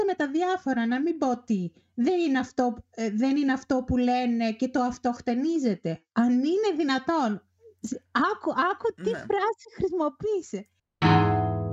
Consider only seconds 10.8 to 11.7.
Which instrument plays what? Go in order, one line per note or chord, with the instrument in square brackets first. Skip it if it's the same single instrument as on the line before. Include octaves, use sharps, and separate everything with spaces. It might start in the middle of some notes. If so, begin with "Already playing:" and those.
[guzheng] E2 G#2 E3 G#4 C6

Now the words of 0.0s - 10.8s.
με τα διάφορα, να μην πω ότι δεν είναι αυτό, ε, δεν είναι αυτό που λένε και το αυτοχτενίζεται. Αν είναι δυνατόν, άκου, άκου τι ναι. φράση χρησιμοποίησε.